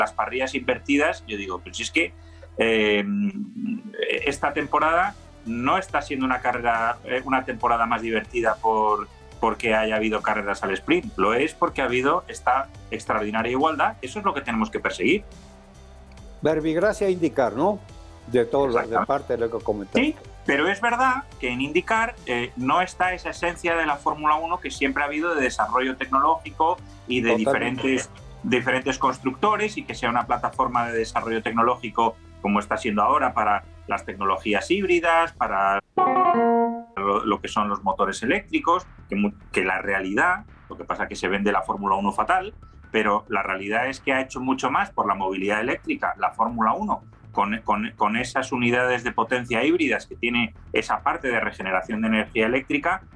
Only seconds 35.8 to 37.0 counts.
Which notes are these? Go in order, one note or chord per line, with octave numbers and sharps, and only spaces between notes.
F#4
C4
F#4
F4
A#3